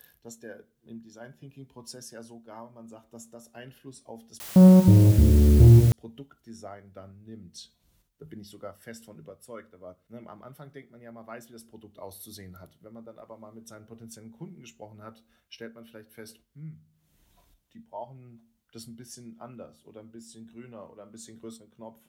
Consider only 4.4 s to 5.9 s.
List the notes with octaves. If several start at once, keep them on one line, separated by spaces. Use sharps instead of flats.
F#3
G#2
D2
A#2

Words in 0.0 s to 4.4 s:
dass der im Design Thinking Prozess ja sogar, man sagt, dass das Einfluss auf das